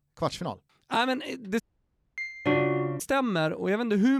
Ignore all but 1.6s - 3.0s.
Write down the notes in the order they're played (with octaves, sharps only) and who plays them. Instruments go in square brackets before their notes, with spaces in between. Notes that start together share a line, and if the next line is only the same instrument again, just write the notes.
[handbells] C7
[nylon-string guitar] C#3 D4 [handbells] F4 F#4 D5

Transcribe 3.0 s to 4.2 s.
stämmer och jag vet inte hur